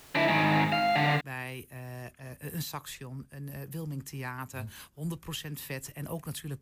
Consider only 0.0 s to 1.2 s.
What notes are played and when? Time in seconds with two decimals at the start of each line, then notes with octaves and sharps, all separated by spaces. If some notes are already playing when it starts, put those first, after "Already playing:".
0.15 D3 E4
0.28 G#2 D#3
0.72 F5
0.96 D3